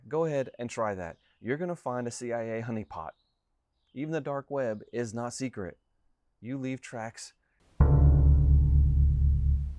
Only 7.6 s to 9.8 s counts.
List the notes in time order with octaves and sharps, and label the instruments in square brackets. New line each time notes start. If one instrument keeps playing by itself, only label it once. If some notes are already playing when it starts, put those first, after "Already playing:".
[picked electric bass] D1 C#2 D3